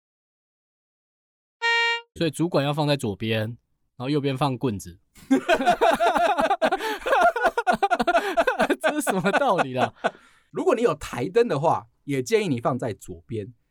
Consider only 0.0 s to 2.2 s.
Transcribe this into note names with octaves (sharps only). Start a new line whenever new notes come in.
A#4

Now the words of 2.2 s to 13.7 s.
所以主管要放在左边，然后右边放棍子。这是什么道理啦？如果你有台灯的话，也建议你放在左边，